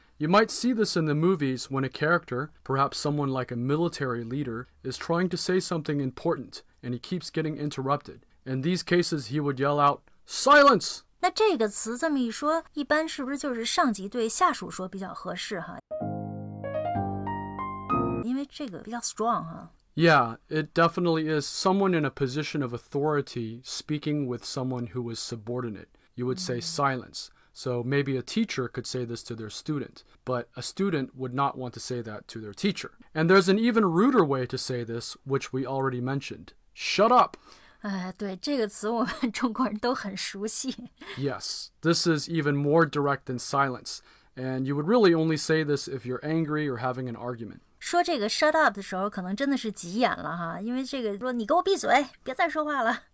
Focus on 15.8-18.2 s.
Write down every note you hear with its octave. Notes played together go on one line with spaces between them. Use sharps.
D#5
G#2 D#3 G#3 C4 F5
C#5
D#5
F5
G1 G2 G3 G5
A#5
C6
C2 A#2 F3 A#3 C#4 D#6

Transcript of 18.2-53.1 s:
因为这个比较 strong 哈。Yeah, it definitely is someone in a position of authority speaking with someone who is subordinate. You would say silence. So maybe a teacher could say this to their student, but a student would not want to say that to their teacher. And there's an even ruder way to say this, which we already mentioned. Shut up! 哎，对这个词我们中国人都很熟悉。Yes, this is even more direct than silence. And you would really only say this if you're angry or having an argument. 说这个 shut up 的时候，可能真的是急眼了哈，因为这个说你给我闭嘴，别再说话了。